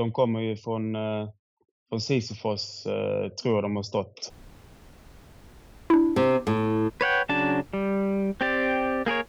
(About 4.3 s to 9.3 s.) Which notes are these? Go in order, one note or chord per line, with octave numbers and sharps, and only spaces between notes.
D4 E4
C3
A2
B4 C#5 F#5 G5
C#3 F#3 D4 A5
G3
C4 G4 D5
A#3 G#4 A#4 C#5